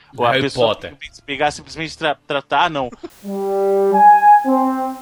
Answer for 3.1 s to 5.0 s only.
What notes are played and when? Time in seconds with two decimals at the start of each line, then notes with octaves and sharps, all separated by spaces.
3.25 G3
3.93 G#5
4.46 C4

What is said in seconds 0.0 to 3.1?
a Harry pessoa Potter. pegar simplesmente tra tratar, não.